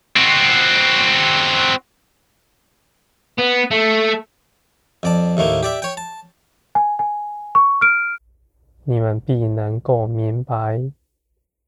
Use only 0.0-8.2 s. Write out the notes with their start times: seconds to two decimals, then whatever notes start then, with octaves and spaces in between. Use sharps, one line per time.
0.16 C4 F#4
3.38 B3
3.71 A3
5.03 F2 D5 A5
5.37 D#2 A2 A3 A#3
5.63 G4 D5 E5
5.82 C#5 G5
5.97 A5
6.75 G#5
6.99 G#5
7.55 C#6
7.81 F6 D7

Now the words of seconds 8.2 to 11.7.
你们必能够明白，